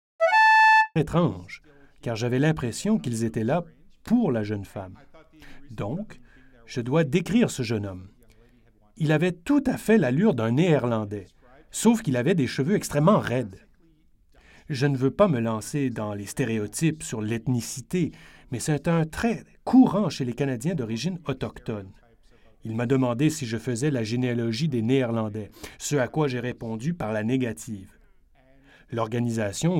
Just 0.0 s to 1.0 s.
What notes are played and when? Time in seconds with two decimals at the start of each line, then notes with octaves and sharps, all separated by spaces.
0.21 E5
0.27 F#5
0.32 A5